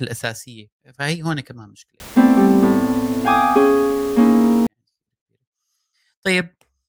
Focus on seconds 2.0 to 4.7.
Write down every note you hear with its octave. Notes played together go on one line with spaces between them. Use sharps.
A3 B3 C4 E4 D5
G3
A2
F5 G5 G#5 D6 D#6
C#4 G#4
A#3 C#4 D#4 E4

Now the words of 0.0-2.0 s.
الأساسية. فهي هون كمان مشكلة